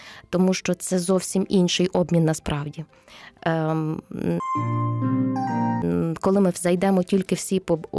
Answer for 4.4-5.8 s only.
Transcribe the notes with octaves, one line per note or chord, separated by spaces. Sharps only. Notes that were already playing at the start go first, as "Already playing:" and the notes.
Already playing: C6
A#2 F3 D4
C3 G3 C4
G5
A#2 F3 A#3 D4 A#5